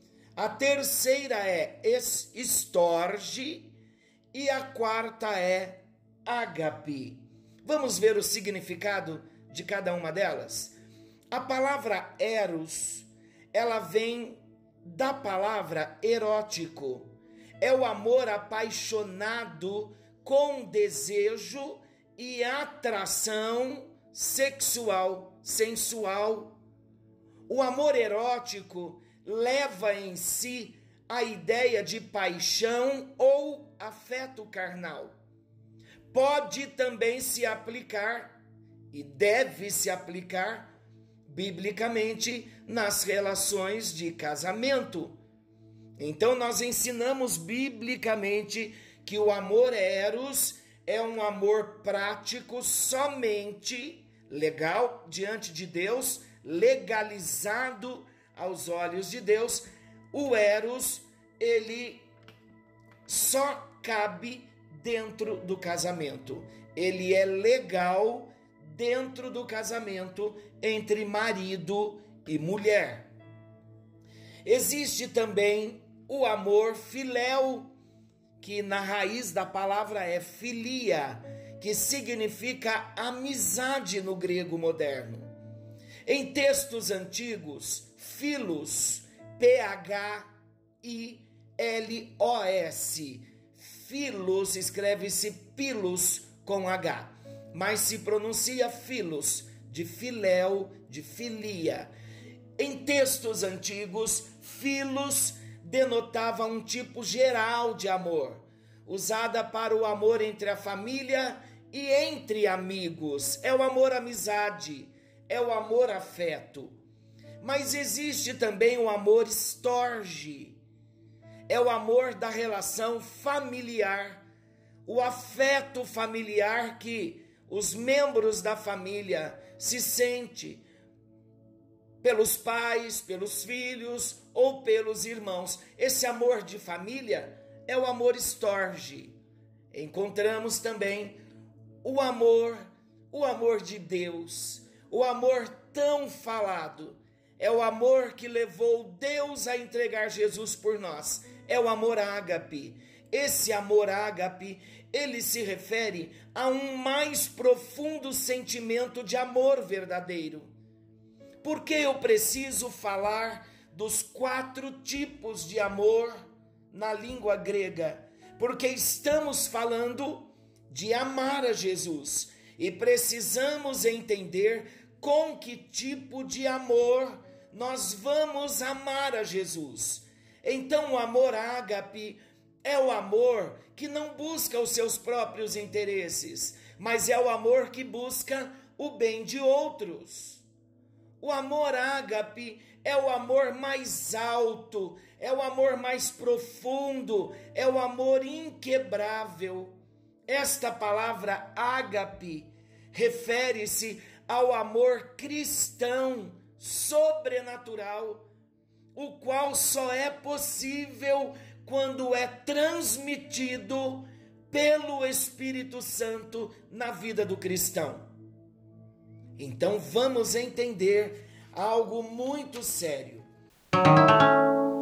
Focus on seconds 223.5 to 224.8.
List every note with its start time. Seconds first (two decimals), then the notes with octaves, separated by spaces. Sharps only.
223.73 F#3
223.85 D#3
223.96 E4
224.08 A3
224.20 C#4